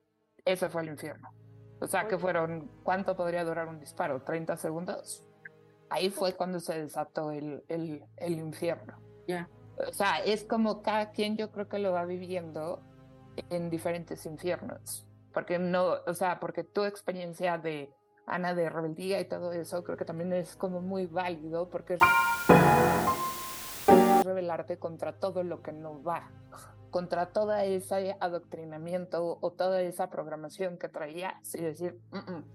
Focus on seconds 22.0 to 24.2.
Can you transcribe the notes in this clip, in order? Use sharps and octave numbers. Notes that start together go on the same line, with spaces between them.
A#5 C6 F6 D7
F1 A#1 D3 B4 G#5
C6
F#3 A#3 D4 G4